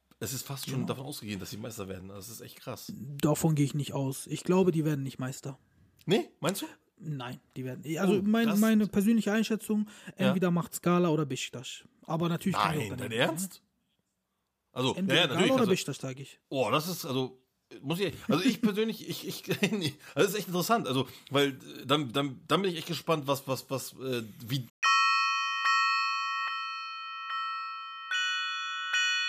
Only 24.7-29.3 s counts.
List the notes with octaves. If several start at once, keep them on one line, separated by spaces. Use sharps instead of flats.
C#6 E6 A#6 D#7
C#6 E6 A#6 D#7
C#6 E6 A#6
C#6 E6 A#6
F#6 A#6 D#7 F#7
F#6 A#6 D#7 F#7